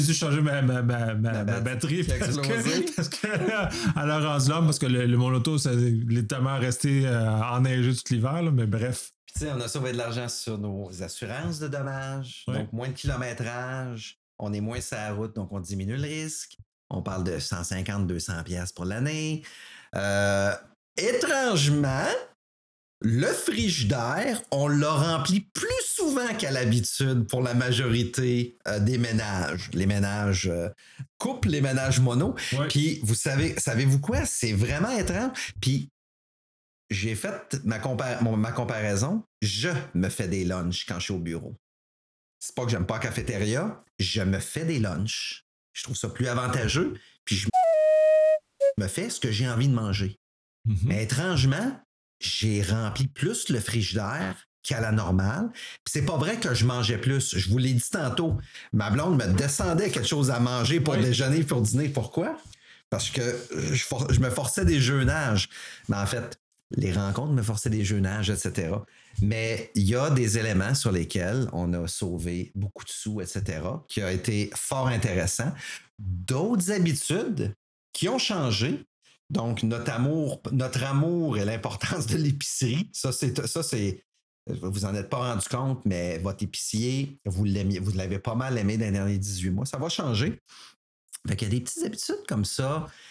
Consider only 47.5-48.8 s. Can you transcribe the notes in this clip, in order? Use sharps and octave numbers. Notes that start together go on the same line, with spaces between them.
F#5
E5
D#5
C#5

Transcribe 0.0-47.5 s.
dû changer ma, ma, ma, ma batterie parce que, parce que, à la rendu là, parce que le, mon auto, ça est tellement resté euh, enneigé tout l'hiver, mais bref on a sauvé de l'argent sur nos assurances de dommages, donc moins de kilométrage, on est moins sur la route, donc on diminue le risque. On parle de 150-200 pièces pour l'année. Euh, étrangement, le frigidaire, on l'a rempli plus souvent qu'à l'habitude pour la majorité euh, des ménages. Les ménages euh, couples, les ménages mono. Puis, vous savez, savez-vous quoi? C'est vraiment étrange. Puis, j'ai fait ma, ma, comparaison. Je me fais des lunchs quand je suis au bureau. C'est pas que j'aime pas la cafétéria, je me fais des lunchs. Je trouve ça plus avantageux, puis je